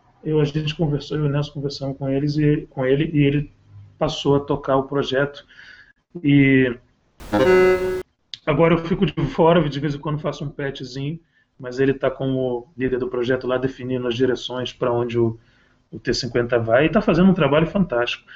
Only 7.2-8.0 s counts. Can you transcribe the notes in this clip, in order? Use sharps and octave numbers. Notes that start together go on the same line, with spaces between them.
G#2
C3
F#3